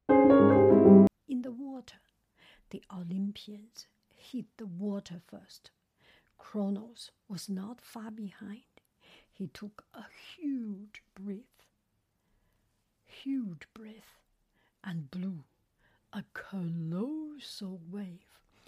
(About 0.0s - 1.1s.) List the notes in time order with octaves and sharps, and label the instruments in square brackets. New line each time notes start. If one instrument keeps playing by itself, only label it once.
[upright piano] C#4 [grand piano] G#4 C5
[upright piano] C#4
[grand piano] A#4 C#5
[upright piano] G#2
[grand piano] G#4 C5
[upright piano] G4
[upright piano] G#2 [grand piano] C4 E4
[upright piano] G3